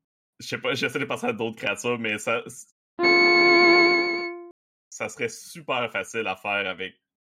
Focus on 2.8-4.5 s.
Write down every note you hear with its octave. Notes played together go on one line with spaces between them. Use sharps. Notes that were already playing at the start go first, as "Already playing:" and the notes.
F4 C#7